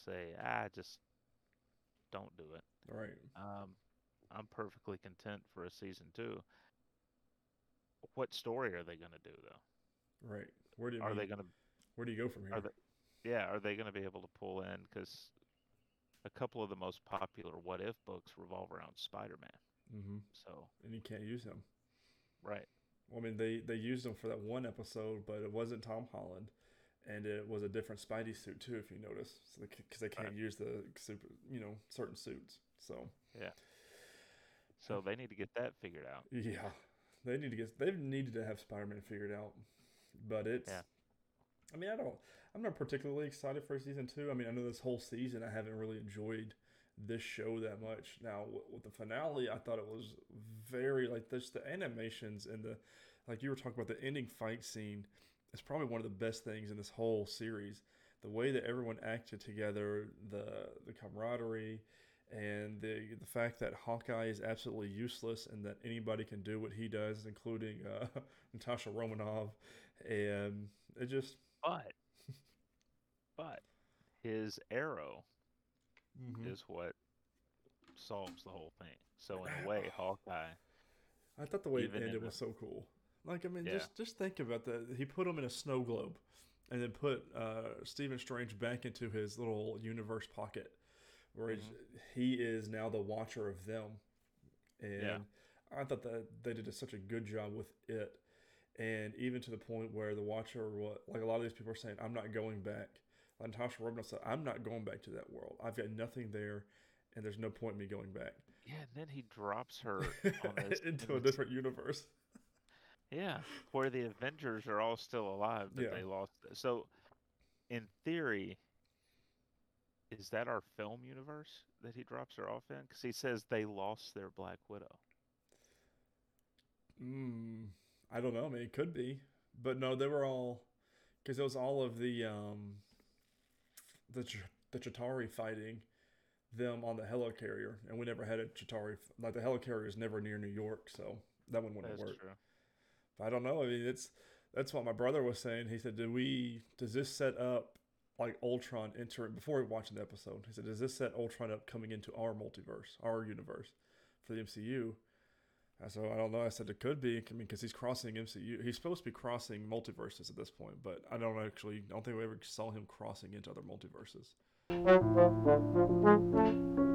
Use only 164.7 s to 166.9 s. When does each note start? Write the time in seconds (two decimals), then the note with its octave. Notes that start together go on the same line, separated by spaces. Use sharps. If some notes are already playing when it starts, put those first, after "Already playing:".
Already playing: F3
164.86 F#3
165.01 A2
165.16 F3
165.45 D3 D4
165.74 F3
165.89 F3
166.04 G#3
166.33 A3 C#4
166.77 C#4